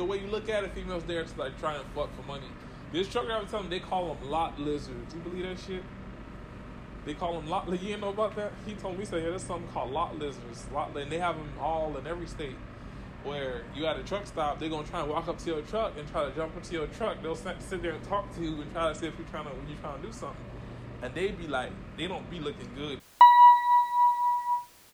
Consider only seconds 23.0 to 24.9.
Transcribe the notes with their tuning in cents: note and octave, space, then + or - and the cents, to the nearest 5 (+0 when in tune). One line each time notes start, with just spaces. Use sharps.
B5 -30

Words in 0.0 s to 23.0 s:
The way you look at it, females there to like try and fuck for money. This truck driver tell me they call them lot lizards. You believe that shit? They call them lot. You know about that? He told me, say, yeah, there's something called lot lizards. Lot, and they have them all in every state. Where you at a truck stop, they're gonna try and walk up to your truck and try to jump into your truck. They'll sit sit there and talk to you and try to see if you're trying to you trying to do something. And they be like, they don't be looking good.